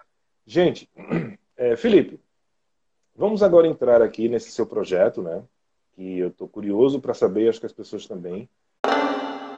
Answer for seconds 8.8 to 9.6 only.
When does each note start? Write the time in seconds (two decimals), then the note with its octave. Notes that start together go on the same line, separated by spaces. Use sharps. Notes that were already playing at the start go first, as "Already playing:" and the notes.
8.84 C#3
8.88 C4
8.92 D4